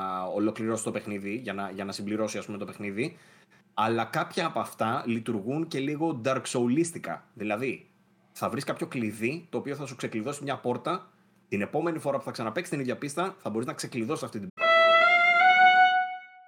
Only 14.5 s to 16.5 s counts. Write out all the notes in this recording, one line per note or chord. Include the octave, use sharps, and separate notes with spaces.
E5
F5
F#5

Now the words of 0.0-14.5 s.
ολοκληρώσει το παιχνίδι, για να, για να συμπληρώσει ας πούμε το παιχνίδι αλλά κάποια από αυτά λειτουργούν και λίγο dark soulistικά. Δηλαδή, θα βρεις κάποιο κλειδί το οποίο θα σου ξεκλειδώσει μια πόρτα. Την επόμενη φορά που θα ξαναπέξει την ίδια πίστα, θα μπορείς να ξεκλειδώσεις αυτή την